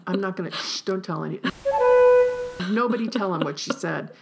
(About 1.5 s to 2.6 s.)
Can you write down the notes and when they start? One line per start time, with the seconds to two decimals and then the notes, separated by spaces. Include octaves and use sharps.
1.65 C#5
1.72 A5
1.79 B4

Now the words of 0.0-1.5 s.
I'm not gonna. Shh, don't tell any.